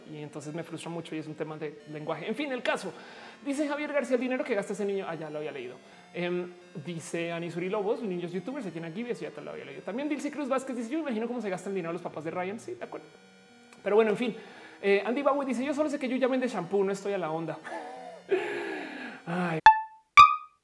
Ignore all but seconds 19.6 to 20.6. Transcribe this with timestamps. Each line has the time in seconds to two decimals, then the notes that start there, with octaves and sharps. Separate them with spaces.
19.66 A5
20.17 D6 D#6